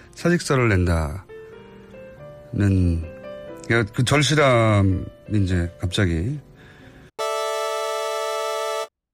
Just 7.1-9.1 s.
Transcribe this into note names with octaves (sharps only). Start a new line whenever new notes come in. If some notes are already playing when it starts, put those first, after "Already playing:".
A4 D5 E5